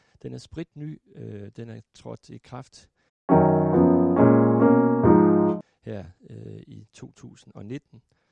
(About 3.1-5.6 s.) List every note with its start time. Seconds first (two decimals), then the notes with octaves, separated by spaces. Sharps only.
3.29 F#2 D#3 F#3 C#4
3.73 F#2 F3 B3
4.16 A#2 G#3 C#4
4.60 B2 A#3 C#4
5.03 G#2 F3 G#3 D#4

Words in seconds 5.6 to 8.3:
her øh, i 2019,